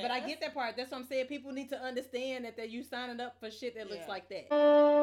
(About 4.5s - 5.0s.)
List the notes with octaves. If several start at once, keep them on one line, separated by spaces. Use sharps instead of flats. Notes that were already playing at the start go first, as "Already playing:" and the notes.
Already playing: D4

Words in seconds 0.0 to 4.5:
that. But I get that part. That's what I'm saying. People need to understand that that you signing up for shit that looks like that.